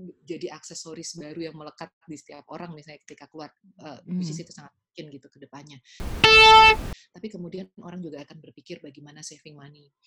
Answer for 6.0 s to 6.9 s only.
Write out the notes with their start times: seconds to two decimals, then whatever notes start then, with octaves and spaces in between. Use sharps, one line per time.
6.25 A4